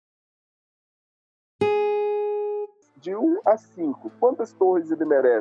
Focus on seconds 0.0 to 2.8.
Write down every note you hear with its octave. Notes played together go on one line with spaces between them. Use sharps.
G#4